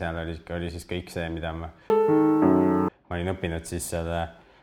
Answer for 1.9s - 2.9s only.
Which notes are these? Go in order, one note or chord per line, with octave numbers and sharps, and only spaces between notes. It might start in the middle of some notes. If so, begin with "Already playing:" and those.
Already playing: G#3 A4
D#3
F#2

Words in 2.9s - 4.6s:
ma olin õppinud siis selle äh,